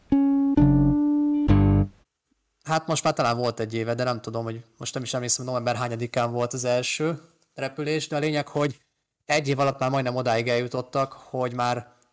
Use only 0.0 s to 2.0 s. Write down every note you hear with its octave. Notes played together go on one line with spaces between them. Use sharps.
C#4
F#1 F#2 C#3 D4
G1 G2 D3